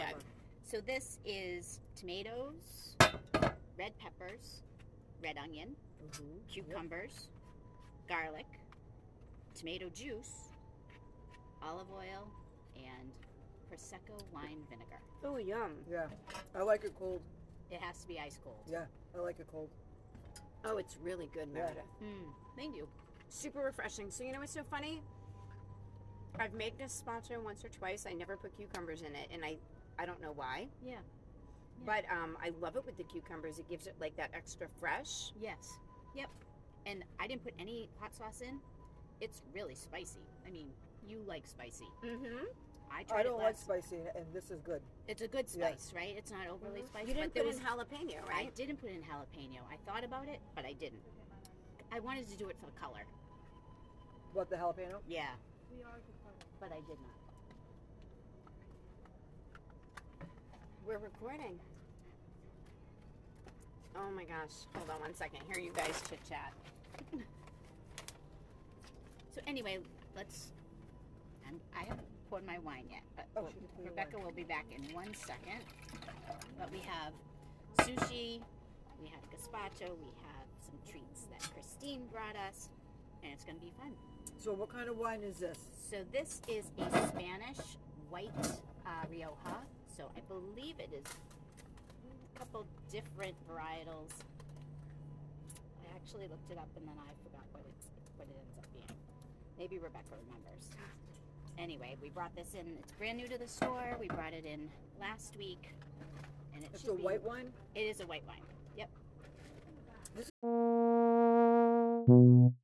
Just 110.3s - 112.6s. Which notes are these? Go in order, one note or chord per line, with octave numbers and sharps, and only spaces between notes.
A#3
B2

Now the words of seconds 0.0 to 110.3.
good. summer. So this is tomatoes, red peppers, red onion, Mhm. cucumbers, garlic, tomato juice, olive oil, and prosecco wine vinegar. Oh, yum! Yeah, I like it cold. It has to be ice cold. Yeah, I like it cold. Oh, it's really good, Yeah. Meredith. Mm, thank you. Super refreshing. So you know what's so funny? I've made gazpacho once or twice. I never put cucumbers in it, and I, I don't know why. Yeah. Yeah. But um, I love it with the cucumbers. It gives it like that extra fresh. Yes. Yep. And I didn't put any hot sauce in. It's really spicy. I mean, you like spicy. Mm-hmm. I tried I don't like spicy, and this is good. It's a good Yeah. spice, right? It's not overly spicy. You didn't but there put was in jalapeno, right? I didn't put in jalapeno. I thought about it, but I didn't. I wanted to do it for the color. What the jalapeno? Yeah. We are the color. But I did not. We're recording. Oh my gosh. Hold on one second. Here you guys chit chat. So anyway, let's and I haven't poured my wine yet, but Oh, we'll- she didn't pour your Rebecca will be back in one second. But we have sushi, we have gazpacho, we have some treats that Christine brought us, and it's going to be fun. So what kind of wine is this? So this is a Spanish white uh, Rioja. So I believe it is a couple different varietals. I actually looked it up and then I forgot what it's what it ends up being. Maybe Rebecca remembers. Anyway, we brought this in. It's brand new to the store. We brought it in last week, and it It's a be, white wine. It is a white wine. Yep. This